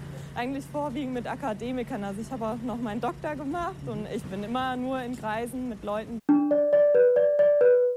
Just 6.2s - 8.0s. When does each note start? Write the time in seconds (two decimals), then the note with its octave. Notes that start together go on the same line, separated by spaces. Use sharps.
6.29 D4
6.51 D5
6.73 D5
6.95 B4
7.16 D5
7.39 D5
7.61 B4